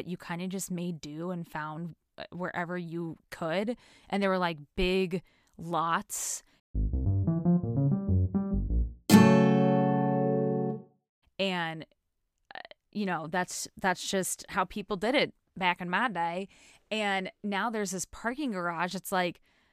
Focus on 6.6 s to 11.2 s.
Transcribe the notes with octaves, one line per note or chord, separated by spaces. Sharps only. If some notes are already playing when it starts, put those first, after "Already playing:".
G#1
C2
G2
E3
F3
A#2
C#3
G3
F#2
G3
G1
A#1
C#3 F#3 A3 F#4 A4